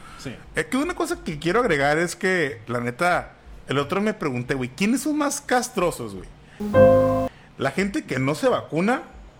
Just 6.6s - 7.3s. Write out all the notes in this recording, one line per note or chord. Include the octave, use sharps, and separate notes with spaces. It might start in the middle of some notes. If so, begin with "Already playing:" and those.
Already playing: G#3
G#1 C5